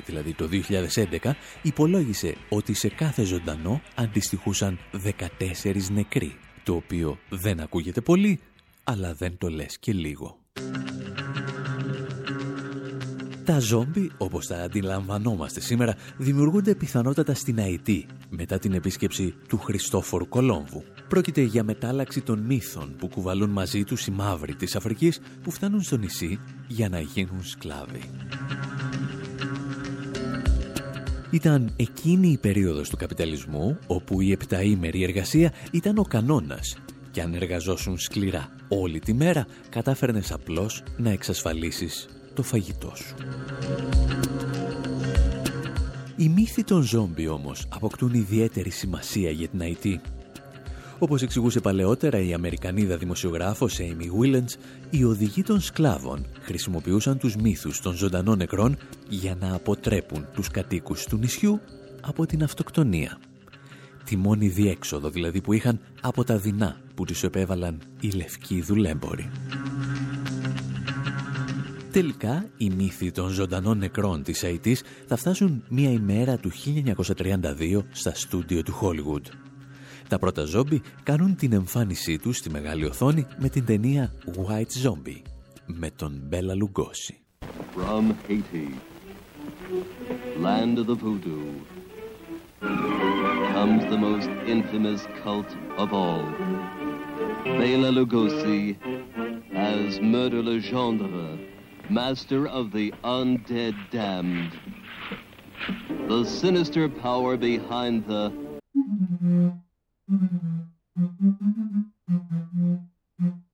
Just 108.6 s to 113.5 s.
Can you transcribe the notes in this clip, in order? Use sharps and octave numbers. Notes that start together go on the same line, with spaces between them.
C#4
G#3
F#3
F3
F3
G3
F#3
F3
E3
F3
G3
G#3
A3
G#3
F3
E3
F3
F3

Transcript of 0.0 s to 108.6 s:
δηλαδή το 2011, υπολόγισε ότι σε κάθε ζωντανό αντιστοιχούσαν 14 νεκροί, το οποίο δεν ακούγεται πολύ, αλλά δεν το λες και λίγο. Τα ζόμπι, όπως τα αντιλαμβανόμαστε σήμερα, δημιουργούνται πιθανότατα στην Αϊτή, μετά την επίσκεψη του Χριστόφορου Κολόμβου. Πρόκειται για μετάλλαξη των μύθων που κουβαλούν μαζί τους οι μαύροι της Αφρικής που φτάνουν στο νησί για να γίνουν σκλάβοι. Ήταν εκείνη η περίοδος του καπιταλισμού όπου η επταήμερη εργασία ήταν ο κανόνας και αν εργαζόσουν σκληρά όλη τη μέρα κατάφερνες απλώς να εξασφαλίσεις το φαγητό σου. Οι μύθοι των ζόμπι όμως αποκτούν ιδιαίτερη σημασία για την IT. Όπως εξηγούσε παλαιότερα η Αμερικανίδα δημοσιογράφος Amy Willens, οι οδηγοί των σκλάβων χρησιμοποιούσαν τους μύθους των ζωντανών νεκρών για να αποτρέπουν τους κατοίκους του νησιού από την αυτοκτονία. Τη μόνη διέξοδο δηλαδή που είχαν από τα δεινά που τους επέβαλαν οι λευκοί δουλέμποροι. Τελικά, οι μύθοι των ζωντανών νεκρών της ΑΕΤΗΣ θα φτάσουν μία ημέρα του 1932 στα στούντιο του Hollywood. Τα πρώτα ζόμπι κάνουν την εμφάνισή τους στη μεγάλη οθόνη με την ταινία White Zombie με τον Μπέλα Λουγκόση. From Haiti, land of the voodoo, comes the most infamous cult of all. Bela Lugosi as Murder Legendre master of the undead damned. The sinister power behind the